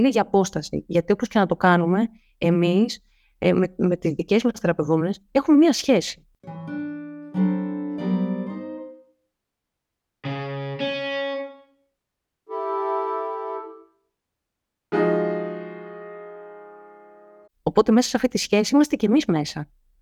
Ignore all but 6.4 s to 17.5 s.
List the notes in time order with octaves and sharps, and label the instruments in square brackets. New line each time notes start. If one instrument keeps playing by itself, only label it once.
[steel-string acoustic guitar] E3 C#5
D4
F#3 C4 D4 E4 A4 C5
F#3 G3 B3 A#4 C5 D5
D#4 C5
[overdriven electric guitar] C#3
C#4
[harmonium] E4 G4 A4
[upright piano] F3 G#3 D#4 F#4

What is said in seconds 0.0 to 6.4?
λίγη απόσταση. Γιατί όπως και να το κάνουμε, εμείς ε, με, με τις δικές μας θεραπευόμενες έχουμε μία σχέση.